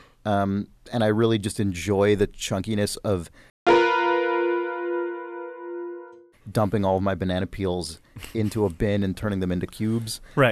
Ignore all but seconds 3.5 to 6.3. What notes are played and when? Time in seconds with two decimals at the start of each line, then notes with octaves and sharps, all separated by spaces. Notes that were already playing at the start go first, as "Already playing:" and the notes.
3.67 F4 A#4 B4